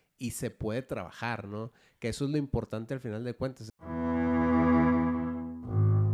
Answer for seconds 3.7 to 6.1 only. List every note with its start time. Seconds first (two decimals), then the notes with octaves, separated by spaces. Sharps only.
3.83 E2 E3
5.64 G#1